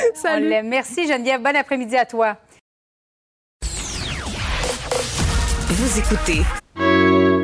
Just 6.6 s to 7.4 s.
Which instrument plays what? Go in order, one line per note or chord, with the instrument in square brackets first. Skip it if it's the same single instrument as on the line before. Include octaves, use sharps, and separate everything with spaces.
[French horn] F#2 [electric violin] E4 C#5